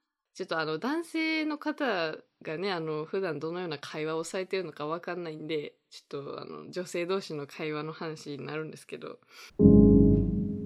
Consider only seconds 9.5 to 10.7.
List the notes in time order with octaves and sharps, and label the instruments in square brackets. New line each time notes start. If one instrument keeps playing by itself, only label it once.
[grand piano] G#1 F#2 C#3 E3 G#3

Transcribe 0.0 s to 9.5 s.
ちょっとあの男性の方がね、あの普段どのような会話をされてるのかわかんないんで、ちょっとあの女性同士の会話の話になるんですけど、